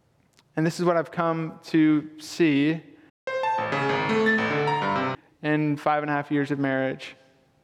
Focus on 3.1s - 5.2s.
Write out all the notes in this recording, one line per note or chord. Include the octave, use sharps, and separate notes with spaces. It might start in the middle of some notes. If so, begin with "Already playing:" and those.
C5
A5
A1
C#3
G#1
A3
A6
A1
D3
A#5
G2
C3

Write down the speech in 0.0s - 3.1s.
and this is what I've come to see